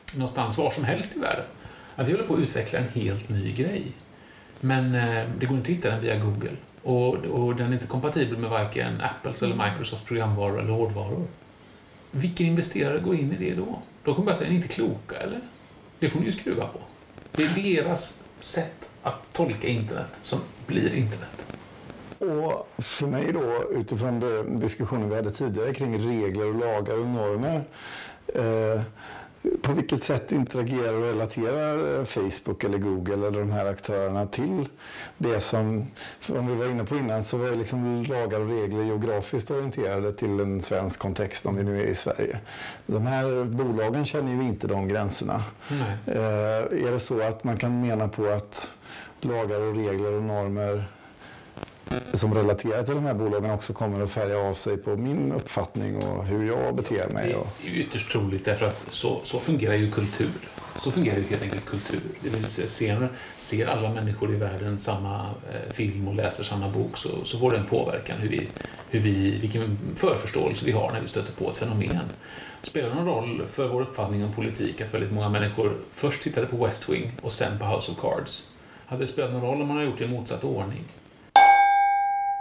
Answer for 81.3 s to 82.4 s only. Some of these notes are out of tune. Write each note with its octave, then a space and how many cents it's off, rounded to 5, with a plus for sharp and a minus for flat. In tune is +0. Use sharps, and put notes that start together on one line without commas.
G5 +35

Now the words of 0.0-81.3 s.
någonstans var som helst i världen. Att vi håller på att utveckla en helt ny grej. Men eh, det går inte att hitta den via Google. Och, och den är inte kompatibel med varken Apples eller Microsofts programvaror eller hårdvaror. Vilken investerare går in i det då? Då kommer bara säga, är ni inte kloka eller? Det får ni ju skruva på. Det är deras sätt att tolka internet som blir internet. Och för mig då, utifrån den diskussionen vi hade tidigare kring regler och lagar och normer. Eh, på vilket sätt interagerar och relaterar eh, Facebook eller Google eller de här aktörerna till det som, om vi var inne på innan, så var liksom lagar och regler geografiskt orienterade till en svensk kontext om vi nu är i Sverige. De här bolagen känner ju inte de gränserna. Eh, är det så att man kan mena på att lagar och regler och normer som relaterar till de här bolagen också kommer att färga av sig på min uppfattning och hur jag beter mig. Det är ytterst troligt därför att så, så fungerar ju kultur. Så fungerar ju helt enkelt kultur. Det vill säga, ser, ser alla människor i världen samma eh, film och läser samma bok så, så får det en påverkan hur vi, hur vi, vilken förförståelse vi har när vi stöter på ett fenomen. Spelar det någon roll för vår uppfattning om politik att väldigt många människor först tittade på West Wing och sen på House of Cards? Hade det spelat någon roll om man hade gjort det i motsatt ordning?